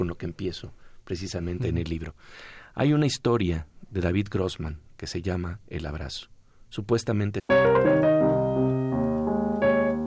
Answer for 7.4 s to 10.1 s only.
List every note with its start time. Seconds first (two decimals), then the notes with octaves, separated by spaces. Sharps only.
7.49 C2 C#5
7.65 A#4
7.75 C5
7.85 D#3 C#5
8.03 D#5
8.20 C2
8.56 C3
8.92 D#2
9.27 G#3
9.62 D#2 C#5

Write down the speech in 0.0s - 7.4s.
con lo que empiezo precisamente en el libro. Hay una historia de David Grossman que se llama El abrazo. Supuestamente